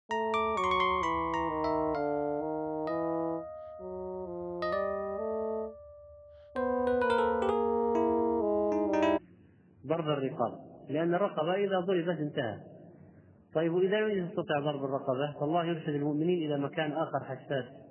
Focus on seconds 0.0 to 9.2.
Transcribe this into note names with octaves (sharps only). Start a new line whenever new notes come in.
A3 A#5
D6
F#3 C#6
C6
C#6
C6
E3 B5
A#5
D#3
E5
D3 F5
D#3
E3 D#5
F#3
F3
D#5
G3 D5
A3
B3 C5
B4
A#3 B4
A#4
A4
G4
G#4
E4
G#3
D#4
G3
D#4
E4